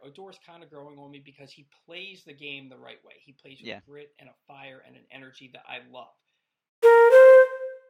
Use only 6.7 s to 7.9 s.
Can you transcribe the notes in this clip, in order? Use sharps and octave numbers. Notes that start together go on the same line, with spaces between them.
A#4
C5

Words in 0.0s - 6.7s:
Odor's kind of growing on me because he plays the game the right way. He plays with Yeah. grit and a fire and an energy that I love.